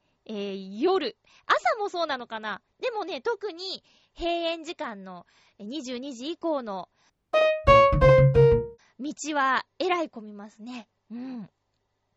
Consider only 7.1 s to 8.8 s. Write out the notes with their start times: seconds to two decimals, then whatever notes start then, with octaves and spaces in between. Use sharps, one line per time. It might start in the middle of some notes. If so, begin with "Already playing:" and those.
7.34 D#5
7.67 A#2 C#5
7.92 D#3
8.01 C#3 C5
8.18 C#3
8.35 C#3 A#4
8.51 A#2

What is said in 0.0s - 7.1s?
えー、夜。朝もそうなのかなでもね、特に閉園時間の 22時以降の